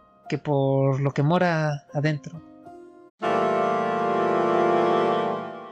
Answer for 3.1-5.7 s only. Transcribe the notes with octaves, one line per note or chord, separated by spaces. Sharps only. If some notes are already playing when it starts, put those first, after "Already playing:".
A#2 E3 G3 A3 F4 G4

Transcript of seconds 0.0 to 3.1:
que por lo que mora adentro.